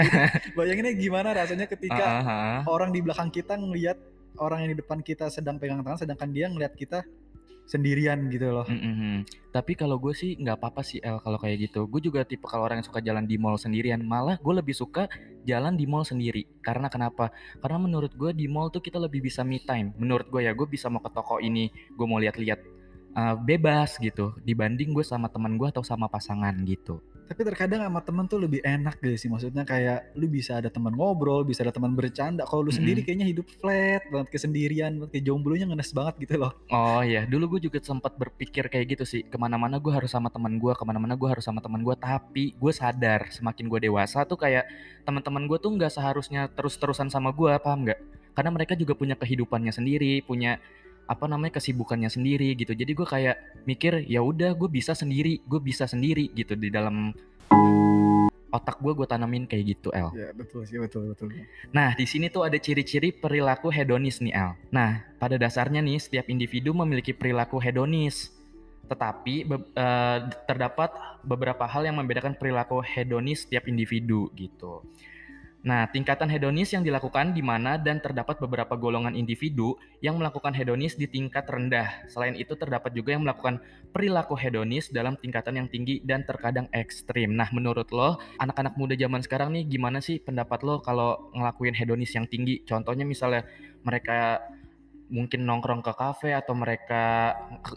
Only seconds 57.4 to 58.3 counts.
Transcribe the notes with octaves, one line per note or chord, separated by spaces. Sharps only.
G#2 D#3 G#5 B5